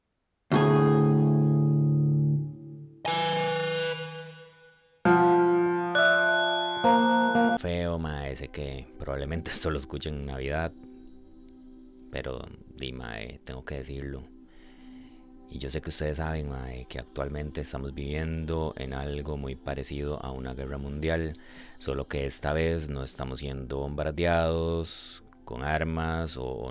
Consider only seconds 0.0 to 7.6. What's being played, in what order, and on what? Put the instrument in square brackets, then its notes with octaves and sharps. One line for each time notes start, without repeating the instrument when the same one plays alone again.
[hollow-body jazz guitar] D2 A2 G#4
[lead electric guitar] B4 G#5
[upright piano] F3 [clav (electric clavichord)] F5 F#5
[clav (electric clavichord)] D5 E5 [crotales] F#6
[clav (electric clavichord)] A#3 [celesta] C5 A#5
[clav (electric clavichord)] A#3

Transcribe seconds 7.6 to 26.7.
feo, mae, sé que probablemente solo escuchen en Navidad. Pero di mae, tengo que decirlo y yo sé que ustedes saben que actualmente estamos viviendo en algo muy parecido a una guerra mundial, solo que esta vez no estamos siendo bombardeados con armas o